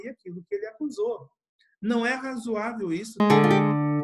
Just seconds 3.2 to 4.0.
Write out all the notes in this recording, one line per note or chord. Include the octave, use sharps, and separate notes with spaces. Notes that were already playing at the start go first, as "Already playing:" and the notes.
Already playing: G#3
D3 G#4
F4
G4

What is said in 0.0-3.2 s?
e aquilo que ele acusou. Não é razoável isso